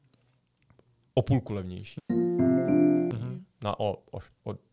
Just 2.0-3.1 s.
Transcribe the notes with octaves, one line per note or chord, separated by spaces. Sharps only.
F3 A#3
C3 C4
C4
F3 D4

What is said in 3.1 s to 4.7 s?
Mm-hmm. Na, o, o, o